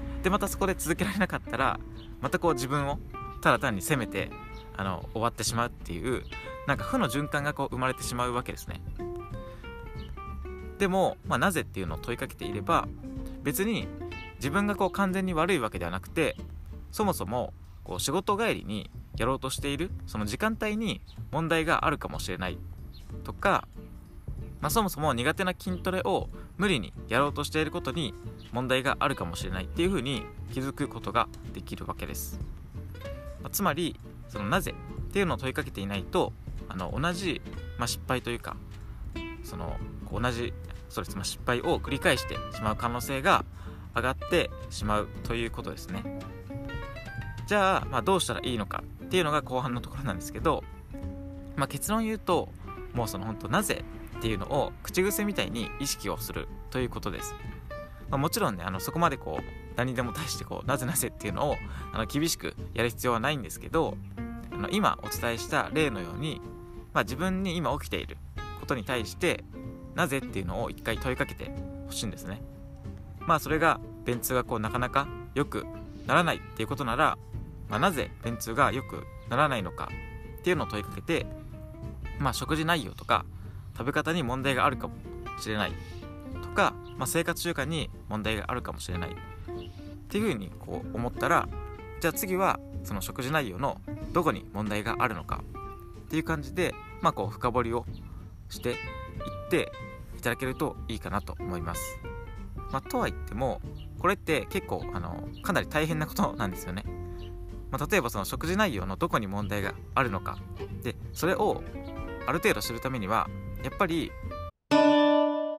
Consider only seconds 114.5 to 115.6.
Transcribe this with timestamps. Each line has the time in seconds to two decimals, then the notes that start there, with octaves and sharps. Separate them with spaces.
114.71 D4 D#5 B5